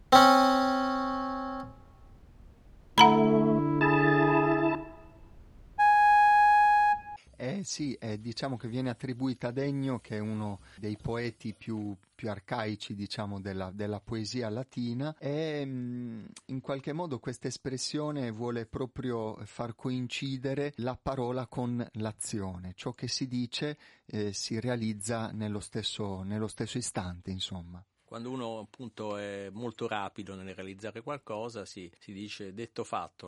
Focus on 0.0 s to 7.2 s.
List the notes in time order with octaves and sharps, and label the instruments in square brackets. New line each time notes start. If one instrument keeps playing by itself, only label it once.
[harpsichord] C4 C#4
[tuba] D3 [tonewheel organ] A3 [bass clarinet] E4 [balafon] F#5 A#5 B5
[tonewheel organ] E4 A5 [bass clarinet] G#4
[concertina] G#5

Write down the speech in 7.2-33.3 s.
Eh sì, eh, diciamo che viene attribuita ad Ennio, che è uno dei poeti più, più arcaici, diciamo, della, della, poesia latina, e mm, in qualche modo questa espressione vuole proprio far coincidere la parola con l'azione. Ciò che si dice eh, si realizza nello stesso, nello stesso istante, insomma quando uno appunto è molto rapido nel realizzare qualcosa si, si dice detto fatto.